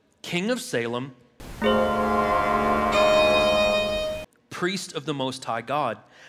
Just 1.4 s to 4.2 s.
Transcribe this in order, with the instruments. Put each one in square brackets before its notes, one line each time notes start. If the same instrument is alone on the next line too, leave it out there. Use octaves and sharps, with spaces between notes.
[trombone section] D2 G#2 [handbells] A3 G#4 C5 [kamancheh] F5 C6
[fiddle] D#5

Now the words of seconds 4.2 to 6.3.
priest of the Most High God,